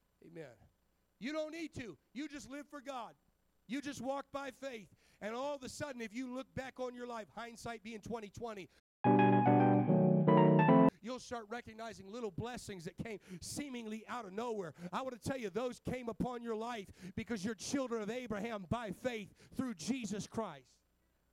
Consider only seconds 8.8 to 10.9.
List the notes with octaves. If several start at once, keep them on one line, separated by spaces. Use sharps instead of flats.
B2 G3 B3 D4 G#5
G#5
G#5
B2 G3 B3 D4 F#5
G5
D#3 F#3 A3
D#3 F#3 A3 B5
A#5
A5
F3 A3 C4 B5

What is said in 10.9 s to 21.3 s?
you'll start recognizing little blessings that came seemingly out of nowhere. I want to tell you, those came upon your life because you're children of Abraham by faith through Jesus Christ.